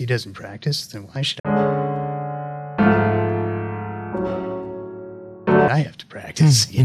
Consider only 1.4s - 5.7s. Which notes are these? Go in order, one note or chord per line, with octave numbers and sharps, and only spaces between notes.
D3 G#3 C#4
G#2 F3 A3 F4
A2 F#3 C#4
D3 F#3 A3